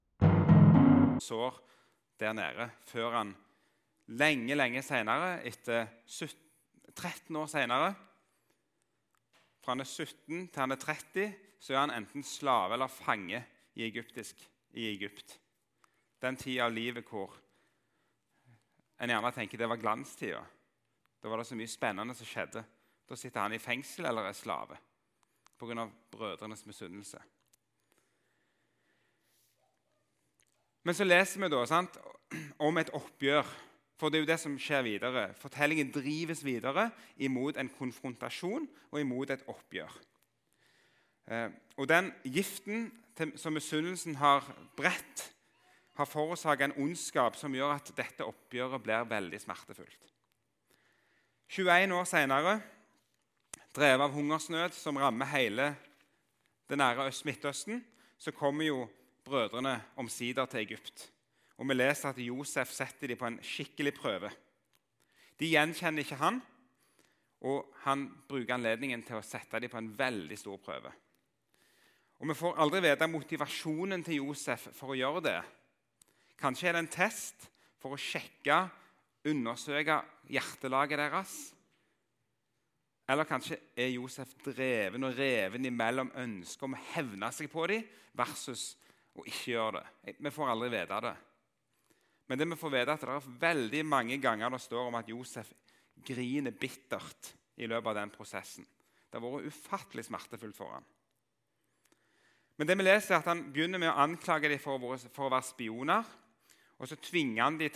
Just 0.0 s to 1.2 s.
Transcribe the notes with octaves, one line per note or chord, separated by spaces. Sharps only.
G2 D#3 F3
G#2 D3 E3 G#3
G1 D#3 B3 C#4